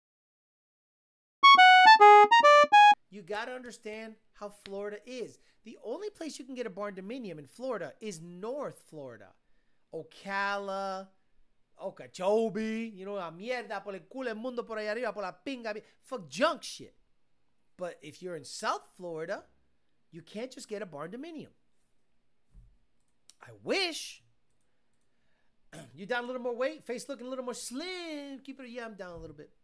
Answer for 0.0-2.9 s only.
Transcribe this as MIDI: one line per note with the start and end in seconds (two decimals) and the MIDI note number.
1.44 1.54 85
1.58 1.85 78
1.86 1.95 81
2.00 2.24 68
2.32 2.40 82
2.44 2.63 74
2.73 2.91 80